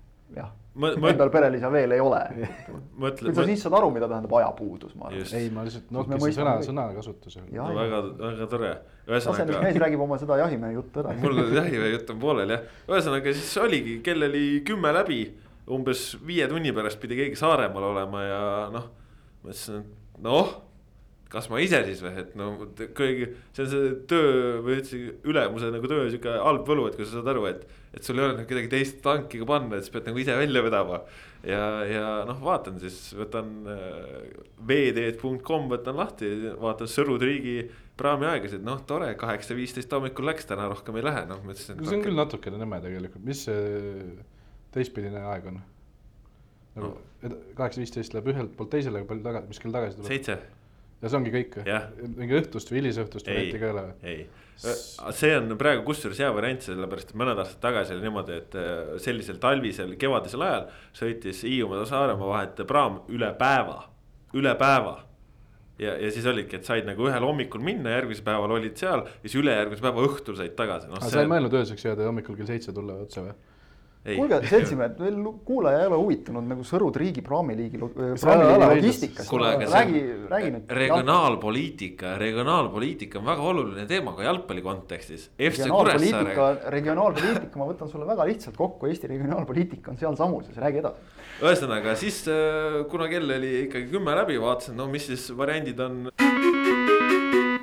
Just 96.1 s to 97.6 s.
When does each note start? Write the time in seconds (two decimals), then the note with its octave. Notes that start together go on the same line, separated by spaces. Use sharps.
96.19 B3 C#4
96.36 C#4
96.42 F4
96.53 C#4
96.65 F#4
96.70 B3
96.87 D#4 G#4
97.00 B3
97.09 C#4 F#4
97.32 B3 F#4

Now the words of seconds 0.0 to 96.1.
jah endal perelisa veel ei ole. küll sa siis saad aru, mida tähendab ajapuudus, ma arvan. ei, ma lihtsalt nokkisin sõna, sõnakasutusel. No, väga, väga tore. ühesõnaga. mees räägib oma seda jahimehe juttu ära. mul jahimehe jutt on pooleli jah, ühesõnaga siis oligi, kell oli kümme läbi. umbes viie tunni pärast pidi keegi Saaremaal olema ja noh, mõtlesin, et noh kas ma ise siis või, et no kõigi, see on see töö või üldse ülemuse nagu töö sihuke halb võlu, et kui sa saad aru, et. et sul ei ole nagu kedagi teist tanki ka panna, et sa pead nagu ise välja vedama. ja, ja noh, vaatan siis, võtan äh, veeteed.com, võtan lahti, vaatan Sõru Triigi praamiaegasid, noh, tore, kaheksa viisteist hommikul läks, täna rohkem ei lähe, noh, ma ütlesin. no see on küll natukene nõme tegelikult, mis see teistpidine aeg on? nagu kaheksa viisteist läheb ühelt poolt teisele, palju tagasi, mis kell tagasi tuleb? seitse ja see ongi kõik või? mingi õhtust või hilisõhtust varianti ka ei ole ei, see on praegu kusjuures hea variant, sellepärast et mõned aastad tagasi oli niimoodi, et äh, sellisel talvisel, kevadisel ajal sõitis Hiiumaa ja Saaremaa vahet praam üle päeva, üle päeva ja, ja siis olidki, et said nagu ühel hommikul minna, järgmisel päeval olid seal ja siis ülejärgmise päeva õhtul said tagasi no,. aga see... sa ei mõelnud ööseks jääda ja hommikul kell seitse tulla otse või? Kuulge, seltsimehed, veel kuulaja ei ole huvitunud nagu Sõrud riigi praamiliigi, praamiliigi logistikast. räägi, räägi nüüd. regionaalpoliitika, regionaalpoliitika on väga oluline teema ka jalgpalli kontekstis. regionaalpoliitika, regionaalpoliitika, ma võtan sulle väga lihtsalt kokku, Eesti regionaalpoliitika on sealsamuses, räägi edasi. ühesõnaga siis, äh, kuna kell oli ikkagi kümme läbi, vaatasin, no mis siis variandid on